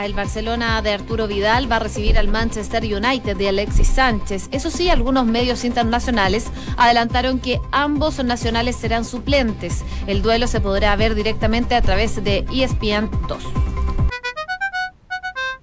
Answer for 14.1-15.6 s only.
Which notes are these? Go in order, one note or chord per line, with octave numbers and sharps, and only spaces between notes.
B4
B4
D#5
F#5
G5
F#5
F#5
F#5
C5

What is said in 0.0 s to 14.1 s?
El Barcelona de Arturo Vidal va a recibir al Manchester United de Alexis Sánchez. Eso sí, algunos medios internacionales adelantaron que ambos nacionales serán suplentes. El duelo se podrá ver directamente a través de ESPN 2.